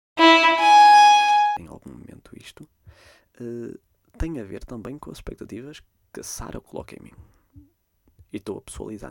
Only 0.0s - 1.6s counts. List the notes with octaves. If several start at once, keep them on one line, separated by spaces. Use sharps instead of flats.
E4
G#5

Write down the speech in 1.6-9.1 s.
em algum momento isto, uh, tem a ver também com as expectativas que a Sara coloca em mim. E estou a pessoalizar